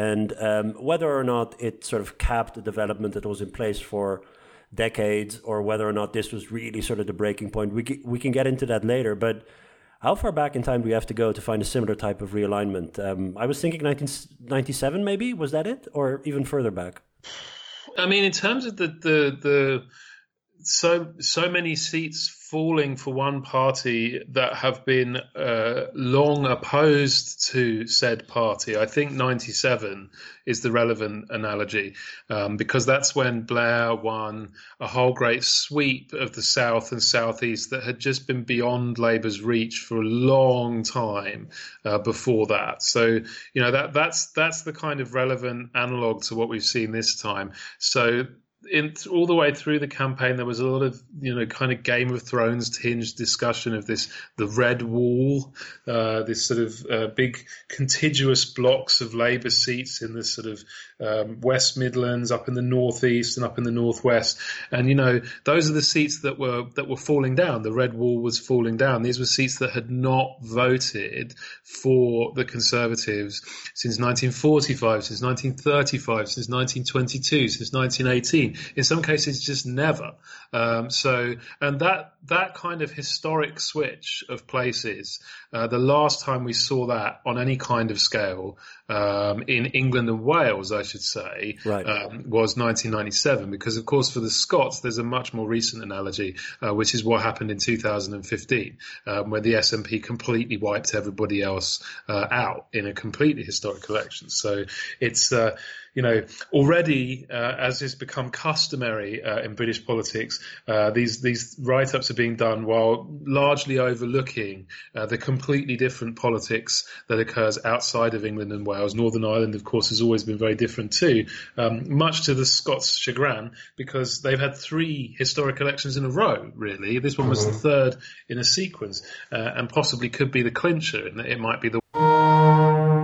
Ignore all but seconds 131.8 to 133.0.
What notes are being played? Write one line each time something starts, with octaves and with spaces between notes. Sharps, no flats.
D#3 A#4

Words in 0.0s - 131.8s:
And um, whether or not it sort of capped the development that was in place for decades, or whether or not this was really sort of the breaking point, we we can get into that later. But how far back in time do we have to go to find a similar type of realignment? Um, I was thinking 1997, maybe was that it, or even further back? I mean, in terms of the the the so so many seats falling for one party that have been uh, long opposed to said party. I think 97 is the relevant analogy um, because that's when Blair won a whole great sweep of the South and Southeast that had just been beyond Labour's reach for a long time uh, before that. So you know that that's that's the kind of relevant analog to what we've seen this time. So in all the way through the campaign, there was a lot of you know kind of Game of Thrones tinged discussion of this the red wall, uh, this sort of uh, big contiguous blocks of Labour seats in this sort of um, West Midlands, up in the northeast and up in the northwest, and you know those are the seats that were that were falling down. The red wall was falling down. These were seats that had not voted for the Conservatives since 1945, since 1935, since 1922, since 1918 in some cases, just never. Um, so, and that that kind of historic switch of places, uh, the last time we saw that on any kind of scale um, in England and Wales, I should say, right. um, was 1997. Because, of course, for the Scots, there's a much more recent analogy, uh, which is what happened in 2015, um, where the SNP completely wiped everybody else uh, out in a completely historic election. So it's uh, you know, already uh, as has become customary uh, in British politics, uh, these these write-ups are being done while largely overlooking uh, the completely different politics that occurs outside of England and Wales. Northern Ireland, of course, has always been very different too, um, much to the Scots' chagrin, because they've had three historic elections in a row. Really, this one was the third in a sequence, uh, and possibly could be the clincher, and it might be the